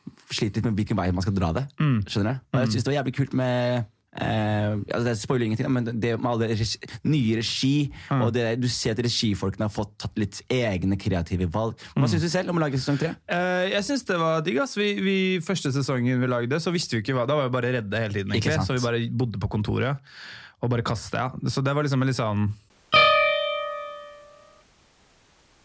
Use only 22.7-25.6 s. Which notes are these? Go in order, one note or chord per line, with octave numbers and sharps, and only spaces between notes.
D5 D#5